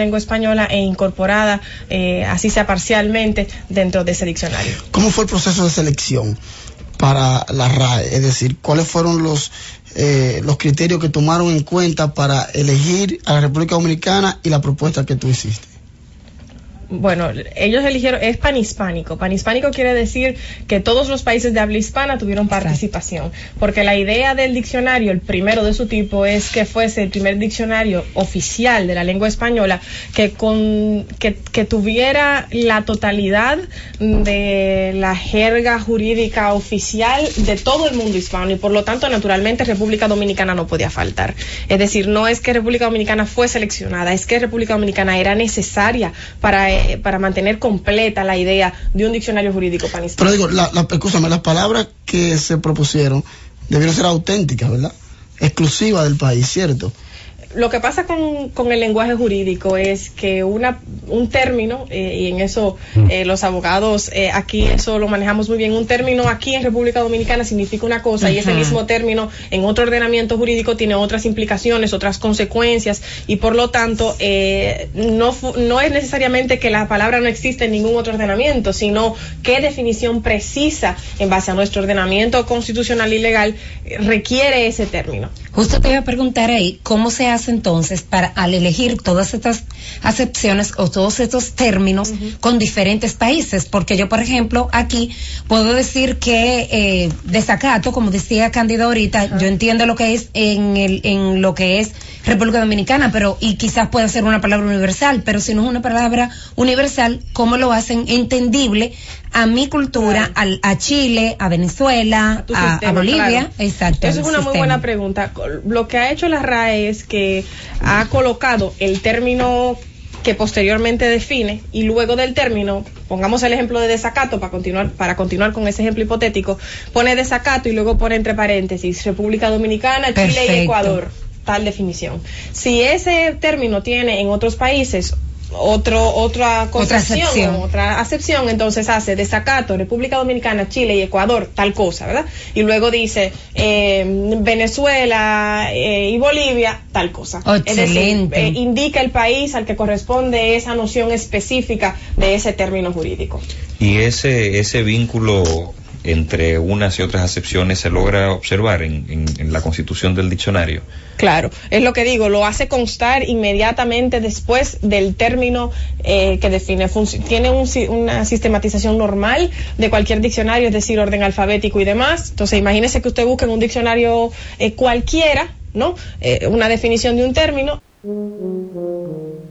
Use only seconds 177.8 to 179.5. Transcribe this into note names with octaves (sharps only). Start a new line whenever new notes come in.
G#3
F#3
F3
D#3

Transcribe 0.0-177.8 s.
Lengua Española e incorporada, eh, así sea parcialmente, dentro de ese diccionario. ¿Cómo fue el proceso de selección para la RAE? Es decir, ¿cuáles fueron los, eh, los criterios que tomaron en cuenta para elegir a la República Dominicana y la propuesta que tú hiciste? Bueno, ellos eligieron, es panhispánico. Panhispánico quiere decir que todos los países de habla hispana tuvieron participación, porque la idea del diccionario, el primero de su tipo, es que fuese el primer diccionario oficial de la lengua española que, con, que, que tuviera la totalidad de la jerga jurídica oficial de todo el mundo hispano y por lo tanto, naturalmente, República Dominicana no podía faltar. Es decir, no es que República Dominicana fue seleccionada, es que República Dominicana era necesaria para eh, para mantener completa la idea de un diccionario jurídico panhispánico. Pero digo, la, la, escúchame, las palabras que se propusieron debieron ser auténticas, ¿verdad? Exclusivas del país, ¿cierto? Lo que pasa con, con, el lenguaje jurídico es que una, un término, eh, y en eso mm. eh, los abogados eh, aquí eso lo manejamos muy bien, un término aquí en República Dominicana significa una cosa y ese mismo término en otro ordenamiento jurídico tiene otras implicaciones, otras consecuencias y por lo tanto no, no es necesariamente que la palabra no existe en ningún otro ordenamiento, sino qué definición precisa en base a nuestro ordenamiento constitucional y legal requiere ese término. Justo te iba a preguntar ahí, ¿cómo se hace entonces para al elegir todas estas acepciones o todos estos términos con diferentes países? Porque yo, por ejemplo, aquí puedo decir que eh, desacato, como decía Cándido ahorita, yo entiendo lo que es en, el, en lo que es República Dominicana, pero y quizás pueda ser una palabra universal, pero si no es una palabra universal, ¿cómo lo hacen entendible a mi cultura, al, a Chile, a Venezuela, a, Bolivia? Exacto. Esa es una muy buena pregunta. Lo que ha hecho la RAE es que ha colocado el término que posteriormente define y luego del término, pongamos el ejemplo de desacato para continuar, para continuar con ese ejemplo hipotético, pone desacato y luego pone entre paréntesis República Dominicana, Chile y Ecuador tal definición. Si ese término tiene en otros países otro, otra concepción, otra acepción. entonces hace desacato República Dominicana, Chile y Ecuador, tal cosa, ¿verdad? Y luego dice eh, Venezuela eh, y Bolivia, tal cosa. Es decir, eh, indica el país al que corresponde esa noción específica de ese término jurídico. Y ese, ese vínculo entre unas y otras acepciones se logra observar en, la constitución del diccionario. Claro, es lo que digo, lo hace constar inmediatamente después del término eh, que define. tiene una sistematización normal de cualquier diccionario, es decir, orden alfabético y demás. Entonces, imagínese que usted busque en un diccionario eh, cualquiera ¿no? Eh, una definición de un término,